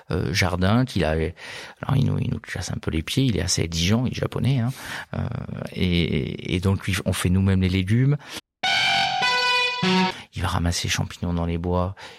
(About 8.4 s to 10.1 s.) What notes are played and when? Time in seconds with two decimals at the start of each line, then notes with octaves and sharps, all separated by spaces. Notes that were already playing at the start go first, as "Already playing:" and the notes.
8.64 F#5 G5
9.22 B4
9.83 F#3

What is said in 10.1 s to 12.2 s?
Il va ramasser les champignons dans les bois.